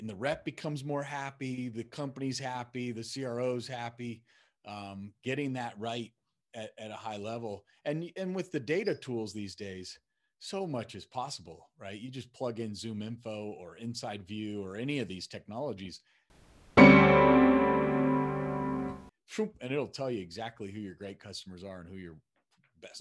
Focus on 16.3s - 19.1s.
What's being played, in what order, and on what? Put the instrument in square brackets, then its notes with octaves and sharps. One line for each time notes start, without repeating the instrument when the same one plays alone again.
[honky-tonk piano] D2 G3 C4 C#4 D5 C#7